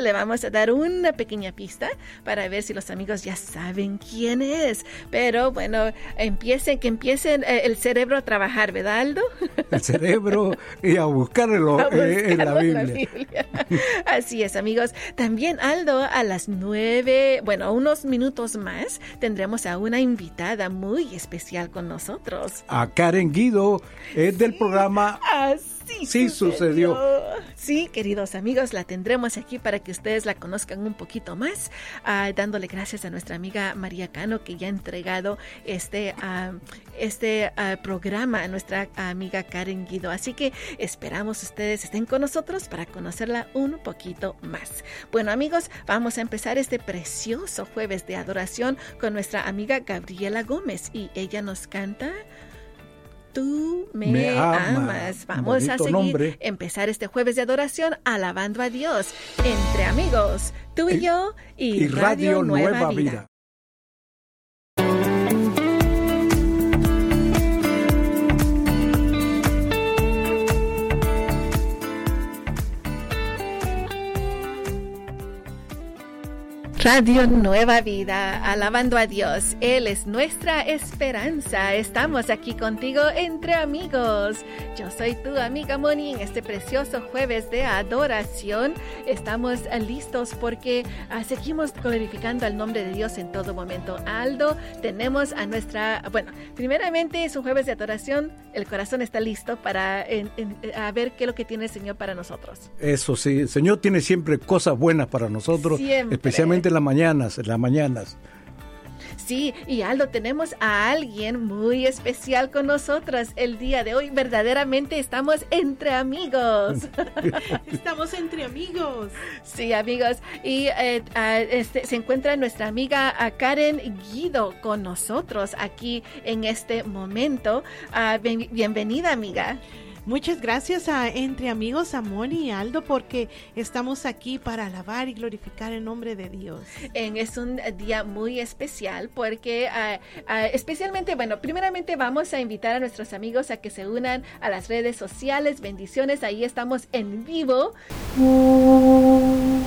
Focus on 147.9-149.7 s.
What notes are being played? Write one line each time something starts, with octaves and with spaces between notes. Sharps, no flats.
C4